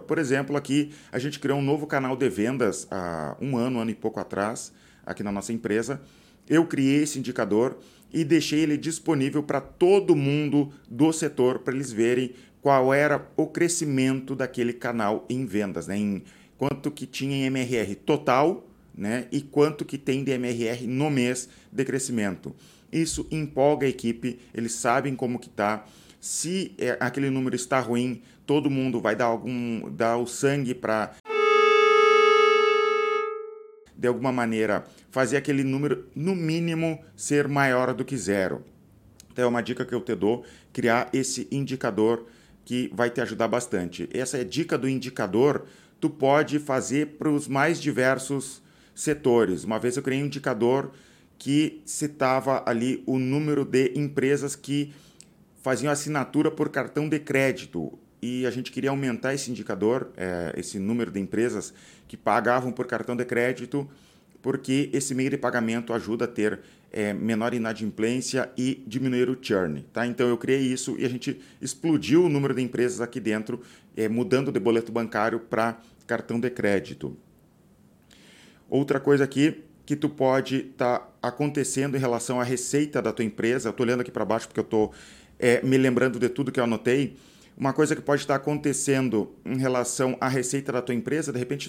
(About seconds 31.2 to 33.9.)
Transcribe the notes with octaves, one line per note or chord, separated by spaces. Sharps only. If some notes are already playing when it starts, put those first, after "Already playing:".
G#4 A4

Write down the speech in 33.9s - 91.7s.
de alguma maneira fazer aquele número no mínimo ser maior do que zero. Então é uma dica que eu te dou, criar esse indicador que vai te ajudar bastante. Essa é dica do indicador, tu pode fazer para os mais diversos setores. Uma vez eu criei um indicador que citava ali o número de empresas que faziam assinatura por cartão de crédito e a gente queria aumentar esse indicador, é, esse número de empresas que pagavam por cartão de crédito, porque esse meio de pagamento ajuda a ter é, menor inadimplência e diminuir o churn. Tá? Então eu criei isso e a gente explodiu o número de empresas aqui dentro, é, mudando de boleto bancário para cartão de crédito. Outra coisa aqui que tu pode estar tá acontecendo em relação à receita da tua empresa, eu estou olhando aqui para baixo porque eu estou é, me lembrando de tudo que eu anotei, uma coisa que pode estar acontecendo em relação à receita da tua empresa, de repente